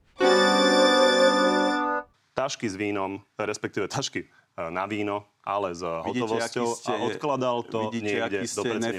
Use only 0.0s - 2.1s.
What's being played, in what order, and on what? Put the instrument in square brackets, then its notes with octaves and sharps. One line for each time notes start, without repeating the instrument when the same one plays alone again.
[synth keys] G3 C#4 F#4 [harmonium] B3 D4 [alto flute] C5 [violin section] D6 A6